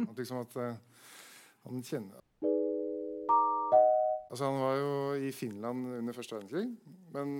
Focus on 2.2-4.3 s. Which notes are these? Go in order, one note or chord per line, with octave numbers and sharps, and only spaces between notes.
D#4 G#4 B4 D5
A#5 D6
D#5 F#5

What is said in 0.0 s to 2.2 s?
at liksom at eh, han, kjenner,